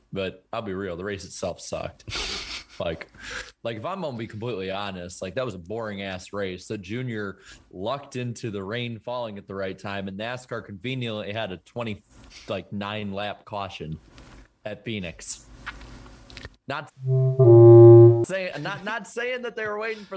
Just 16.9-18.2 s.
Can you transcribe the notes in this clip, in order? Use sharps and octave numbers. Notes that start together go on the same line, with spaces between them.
C3
C3
A#2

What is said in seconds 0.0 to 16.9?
but I'll be real. The race itself sucked. like, like if I'm gonna be completely honest, like that was a boring ass race. The junior lucked into the rain falling at the right time, and NASCAR conveniently had a 20 like nine lap caution at Phoenix. Not